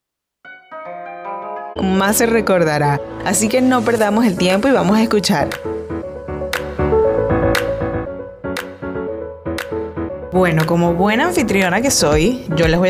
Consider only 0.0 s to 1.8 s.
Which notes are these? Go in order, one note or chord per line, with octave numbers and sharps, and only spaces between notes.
F#5
D#4
F3
G5
G3
G#3
G#4